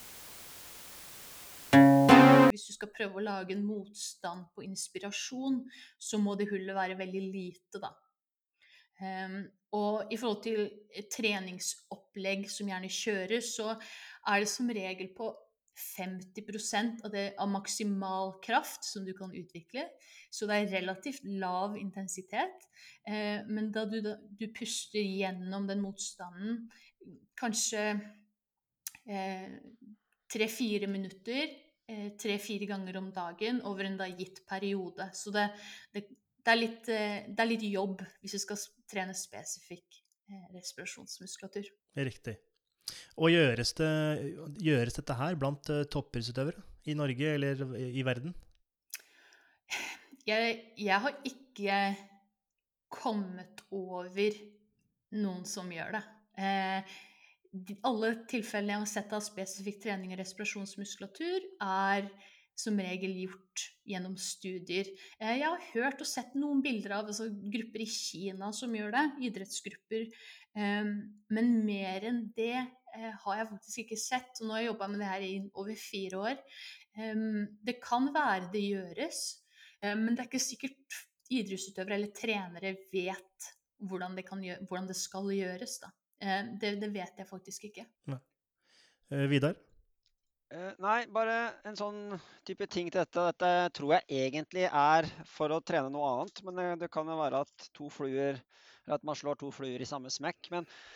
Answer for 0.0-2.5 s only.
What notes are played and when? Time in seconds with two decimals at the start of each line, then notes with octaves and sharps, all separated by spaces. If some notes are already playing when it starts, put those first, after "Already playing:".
1.73 C#3
2.09 C#3 B3 C4 F4 A5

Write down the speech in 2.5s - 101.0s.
hvis du skal prøve å lage en motstand på inspirasjon, så må det hullet være veldig lite, da. Um, og i forhold til treningsopplegg som gjerne kjøres, så er det som regel på 50 av, det, av maksimal kraft som du kan utvikle. Så det er relativt lav intensitet. Eh, men da du, da du, puster gjennom den motstanden kanskje eh, tre-fire minutter, eh, tre-fire ganger om dagen over en da gitt periode. Så det, det det er, litt, eh, det er litt jobb hvis du skal trene spesifikk eh, respirasjonsmuskulatur. Riktig. Og gjøres, det, gjøres dette her blant uh, toppidrettsutøvere i Norge eller i verden? Jeg, jeg, har ikke kommet over noen som gjør det. Eh, de, alle tilfellene jeg har sett av spesifikk trening og respirasjonsmuskulatur, er som regel gjort gjennom studier. Eh, jeg har hørt og sett noen bilder av altså, grupper i Kina som gjør det, idrettsgrupper. Ehm, men mer enn det eh, har jeg faktisk ikke sett. Nå har jeg jobba med det her i over fire år. Ehm, det kan være det gjøres, eh, men det er ikke sikkert idrettsutøvere eller trenere vet hvordan det, gjøre, hvordan det skal gjøres. Det, det, vet jeg faktisk ikke. Vidar? Uh, nei, bare en sånn type ting til dette. Dette tror jeg egentlig er for å trene noe annet. Men det, det kan jo være at, to fluer, at man slår to fluer i samme smekk. Men